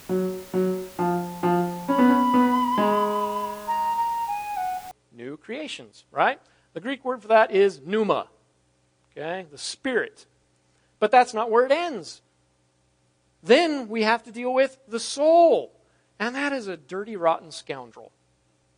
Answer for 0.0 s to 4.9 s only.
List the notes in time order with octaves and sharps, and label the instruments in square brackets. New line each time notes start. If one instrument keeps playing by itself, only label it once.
[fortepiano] F#3
F#3
F3
F3
[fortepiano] C#4 [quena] B5
[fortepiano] B3
C#4
B3
G#3
[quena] A#5
A#5
G#5
F#5